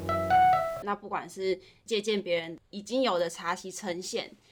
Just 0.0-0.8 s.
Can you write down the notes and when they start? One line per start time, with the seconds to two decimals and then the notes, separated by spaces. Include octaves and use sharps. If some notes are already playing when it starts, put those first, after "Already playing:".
Already playing: F#2 E3
0.09 E5
0.30 F#5
0.53 E5